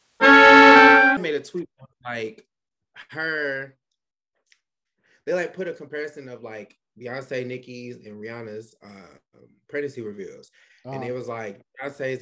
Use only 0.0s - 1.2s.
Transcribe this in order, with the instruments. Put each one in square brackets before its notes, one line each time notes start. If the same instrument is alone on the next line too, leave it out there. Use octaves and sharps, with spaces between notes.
[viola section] C#4 [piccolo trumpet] A4 [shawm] C#5
[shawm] G5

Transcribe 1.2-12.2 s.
two- made a tweet like her. They like put a comparison of like Beyonce, Nicki's, and Rihanna's uh, um, pregnancy reveals, and uh, it was like Beyonce's